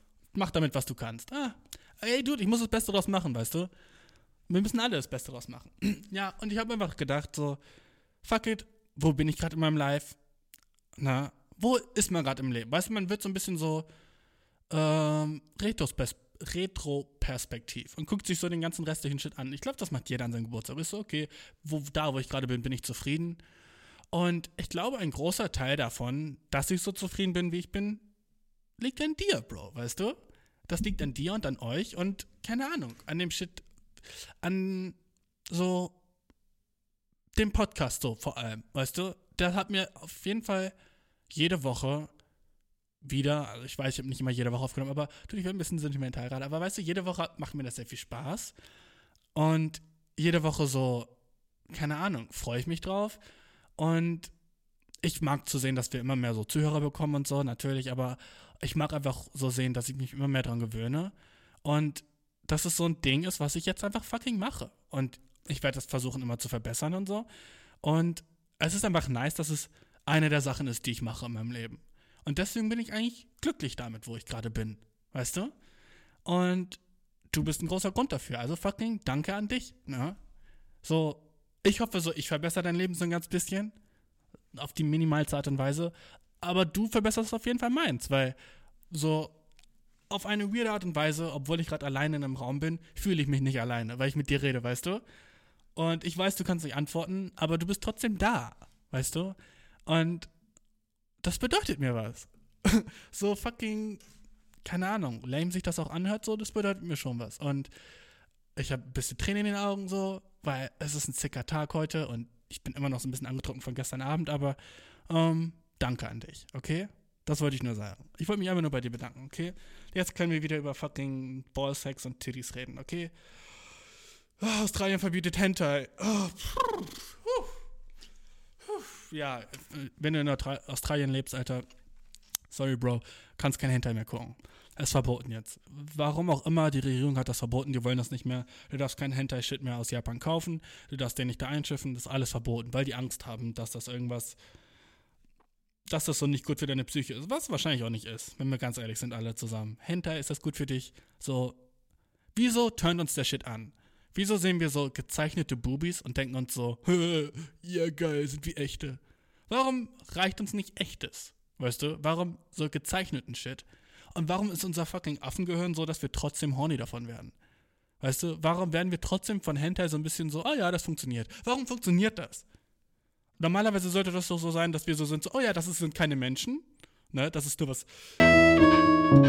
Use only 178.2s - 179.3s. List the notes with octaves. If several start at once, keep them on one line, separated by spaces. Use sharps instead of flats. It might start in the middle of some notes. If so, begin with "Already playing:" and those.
Already playing: E2 E5
E3
D#4 C#5
D#4
C#3